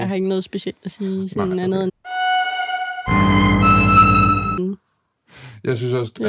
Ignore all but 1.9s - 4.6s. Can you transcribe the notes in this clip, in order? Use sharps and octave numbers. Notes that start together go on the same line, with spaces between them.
F#5
A1 G2 C6
E6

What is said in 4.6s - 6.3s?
end... Jeg synes også, Ja.